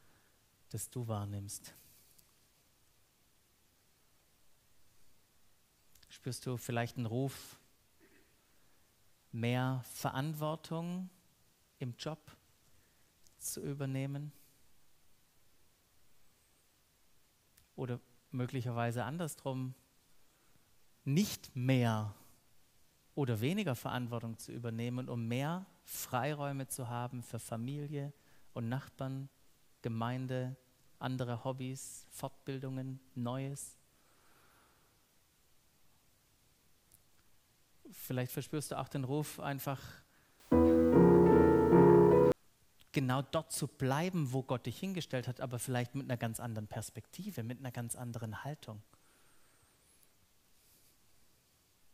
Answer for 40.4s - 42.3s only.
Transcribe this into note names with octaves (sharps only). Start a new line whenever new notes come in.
E2 B4
C#3 F3 A#4
A4
E2 A#4
C#3 F3 A#4
B4